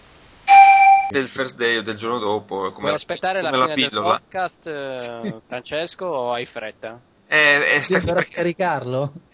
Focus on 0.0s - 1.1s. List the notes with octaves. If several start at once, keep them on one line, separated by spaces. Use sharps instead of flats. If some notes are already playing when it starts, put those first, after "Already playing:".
G5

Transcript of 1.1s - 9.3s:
Del first day o del giorno dopo. Come Vuoi aspettare la fine del podcast, eh, Francesco, o hai fretta? Eh, eh, sta per scaricarlo?